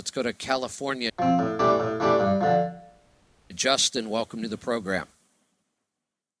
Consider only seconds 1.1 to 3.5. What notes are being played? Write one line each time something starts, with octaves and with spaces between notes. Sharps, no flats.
F3 C4
A2
E3 A3 D4 G4
A2
E3 A3 D4 G4
G2
D3 F3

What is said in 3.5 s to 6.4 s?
Justin, welcome to the program.